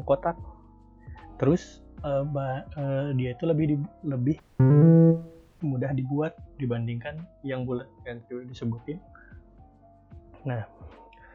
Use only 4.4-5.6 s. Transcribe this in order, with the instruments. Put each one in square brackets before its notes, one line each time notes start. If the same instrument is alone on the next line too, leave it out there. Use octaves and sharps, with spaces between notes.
[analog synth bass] C3
D3
E3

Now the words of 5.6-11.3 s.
mudah dibuat dibandingkan yang bulat yang sudah disebutin. Nah,